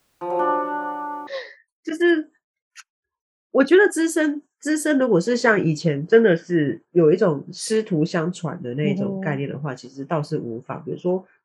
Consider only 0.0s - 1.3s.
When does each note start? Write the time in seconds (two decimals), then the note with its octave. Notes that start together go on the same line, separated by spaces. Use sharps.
0.21 F3
0.30 F#3
0.39 D4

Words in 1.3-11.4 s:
就是我觉得资深资深，如果是像以前，真的是有一种师徒相传的那种概念的话，嗯、其实倒是无妨。比如说，